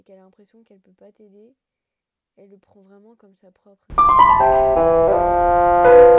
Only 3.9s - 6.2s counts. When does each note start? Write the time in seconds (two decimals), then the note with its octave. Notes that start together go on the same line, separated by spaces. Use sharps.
3.98 D6
4.09 C6
4.19 B5
4.29 A5
4.40 C3 G5
4.76 E3
5.08 G3
5.13 F3
5.84 B4